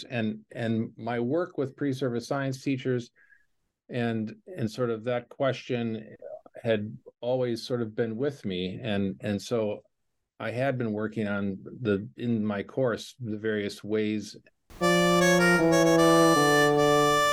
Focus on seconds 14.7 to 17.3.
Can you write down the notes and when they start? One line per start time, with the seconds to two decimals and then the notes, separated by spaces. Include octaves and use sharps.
14.82 F3 D5
15.20 C#5
15.39 A#4
15.59 E3
15.72 C#5
15.85 C#5
15.98 D5
16.36 D3
16.76 D5